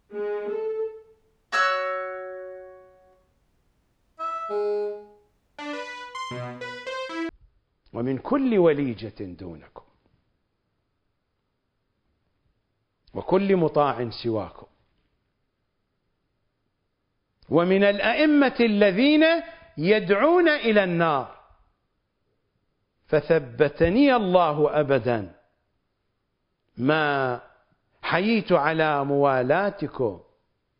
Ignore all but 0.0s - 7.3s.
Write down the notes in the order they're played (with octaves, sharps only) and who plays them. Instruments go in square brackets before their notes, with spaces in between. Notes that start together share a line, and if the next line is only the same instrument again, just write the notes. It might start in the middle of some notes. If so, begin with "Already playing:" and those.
[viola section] G#3
A4
[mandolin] F#4 C#5 E6 F#6
[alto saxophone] E5
G#3
[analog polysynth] D4
B4
C6
B2
B4
C5
E4